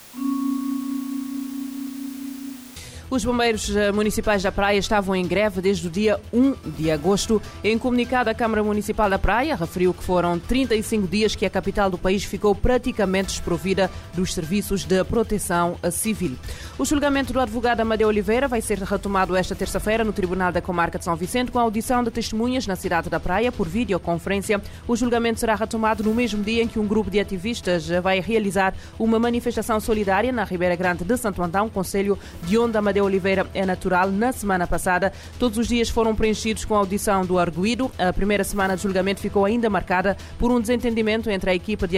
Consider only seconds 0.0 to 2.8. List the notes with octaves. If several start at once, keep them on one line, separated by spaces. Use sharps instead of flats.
B3 C#4